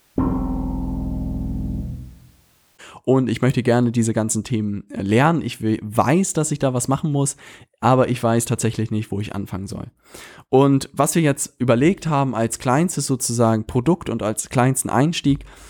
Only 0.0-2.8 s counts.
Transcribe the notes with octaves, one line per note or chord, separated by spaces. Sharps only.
E1 B1 C4